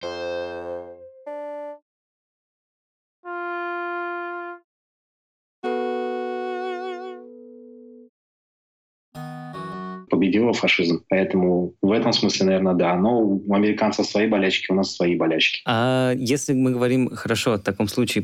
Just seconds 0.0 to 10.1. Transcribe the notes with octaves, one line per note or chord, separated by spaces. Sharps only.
F2 C5
D4
F4
B3 F#4 A4 B4
D#3 B3 D#6
F#2 E3 F#4
F#2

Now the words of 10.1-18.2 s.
победила фашизм. Поэтому в этом смысле, наверное, да. Но у американцев свои болячки, у нас свои болячки. А если мы говорим, хорошо, в таком случае